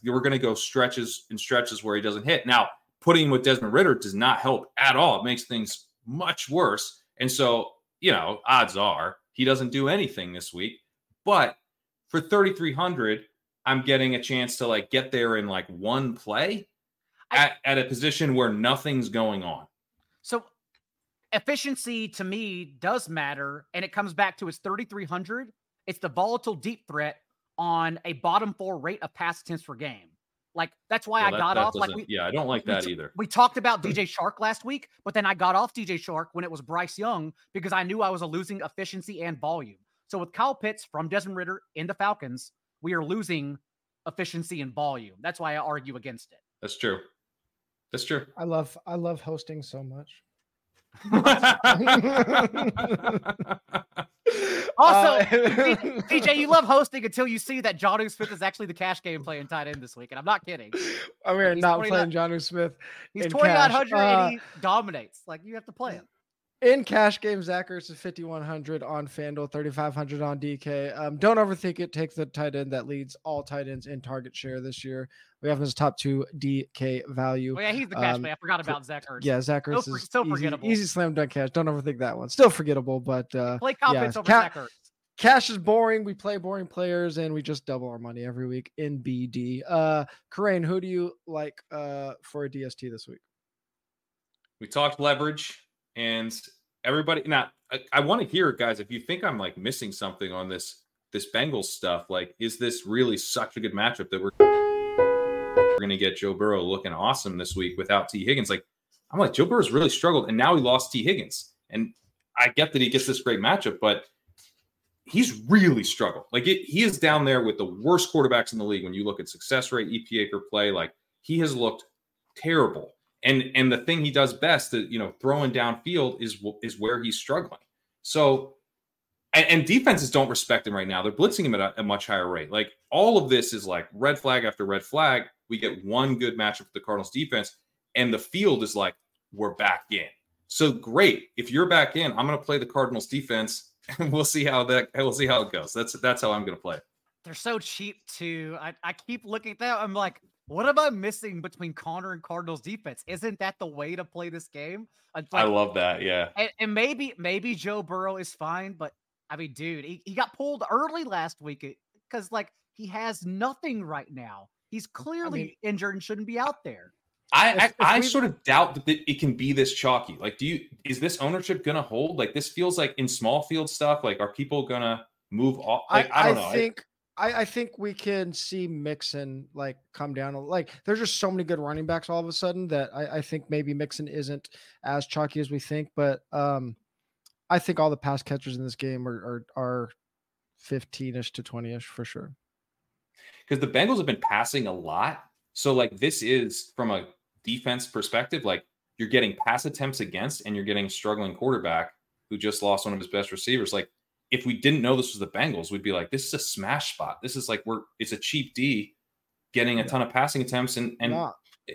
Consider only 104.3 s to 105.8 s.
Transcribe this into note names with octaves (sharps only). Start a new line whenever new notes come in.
G#4
B4
B4